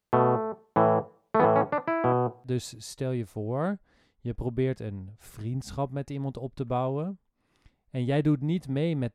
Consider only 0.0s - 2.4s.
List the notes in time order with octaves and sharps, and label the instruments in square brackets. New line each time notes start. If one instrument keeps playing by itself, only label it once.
[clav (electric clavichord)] B2 A3
A2 E3
A3
A2 E3 B3
C#4
D4
E4
B2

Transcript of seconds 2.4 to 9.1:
Dus stel je voor, je probeert een vriendschap met iemand op te bouwen. En jij doet niet mee met